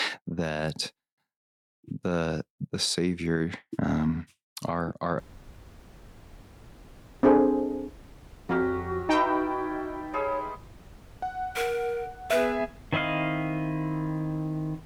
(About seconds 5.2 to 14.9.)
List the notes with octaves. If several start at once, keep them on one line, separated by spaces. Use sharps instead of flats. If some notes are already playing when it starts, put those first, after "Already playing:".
C4 D4 G#4 A4 C5
F2 F#3 C#4 F#4 G4
D#4 E4 B4 G5 A5
G3 G#3 G#4 C#5
F#5
A#4
B3 G#4 B4 E5
D#3 C4 E4 D#5 F5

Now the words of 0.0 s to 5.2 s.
that the the Savior, um, our our